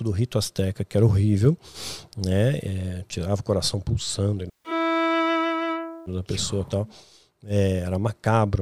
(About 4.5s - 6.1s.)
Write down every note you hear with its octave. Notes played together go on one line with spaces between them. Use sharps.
E4